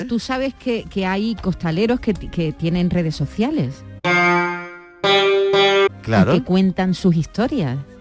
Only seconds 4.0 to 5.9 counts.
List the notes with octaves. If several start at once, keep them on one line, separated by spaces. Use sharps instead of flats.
F3
G3
G3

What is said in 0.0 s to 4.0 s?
tú sabes que, que hay costaleros que, que tienen redes sociales.